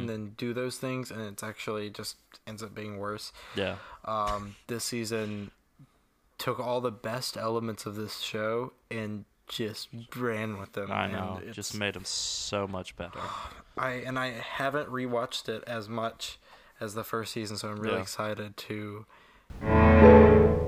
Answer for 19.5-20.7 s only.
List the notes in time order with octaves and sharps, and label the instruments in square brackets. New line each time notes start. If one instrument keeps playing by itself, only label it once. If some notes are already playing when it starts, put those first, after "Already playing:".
[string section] E2 A2 D3
[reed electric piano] A3 G#4 A4 [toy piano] D#4 B4 D#5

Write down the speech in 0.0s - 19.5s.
and then do those things, and it's actually just ends up being worse. Yeah. Um, this season took all the best elements of this show and just ran with them. I and know. Just made them so much better. I and I haven't rewatched it as much as the first season, so I'm really Yeah. excited to